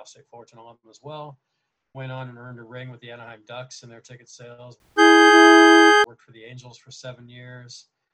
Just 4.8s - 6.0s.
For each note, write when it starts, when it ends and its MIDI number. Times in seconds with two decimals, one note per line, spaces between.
4.98 5.31 64
4.98 6.02 68
4.98 6.02 91
5.32 5.89 64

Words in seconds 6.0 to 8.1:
Worked for the Angels for seven years.